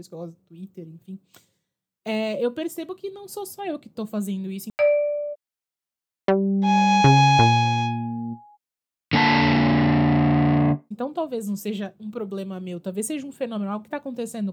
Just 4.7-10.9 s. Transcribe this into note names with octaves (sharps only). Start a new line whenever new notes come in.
D5
G3
G#5
C#3
A#2
D3 A#3 G#5 A5